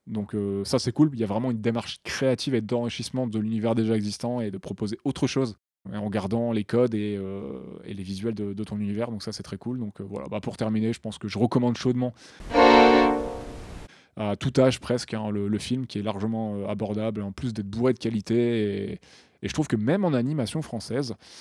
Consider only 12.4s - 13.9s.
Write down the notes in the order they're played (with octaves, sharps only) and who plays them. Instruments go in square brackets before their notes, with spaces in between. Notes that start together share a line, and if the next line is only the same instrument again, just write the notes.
[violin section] A#3 D4 F#4 A4 C5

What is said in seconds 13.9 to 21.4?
à tout âge presque hein, le, film qui est largement abordable en plus d'être bourré de qualité. Et je trouve que même en animation française,